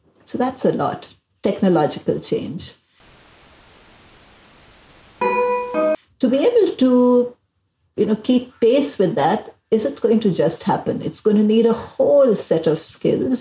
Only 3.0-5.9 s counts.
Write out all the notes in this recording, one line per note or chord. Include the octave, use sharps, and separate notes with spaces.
B4
D#4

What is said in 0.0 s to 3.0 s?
So, that's a lot, technological change.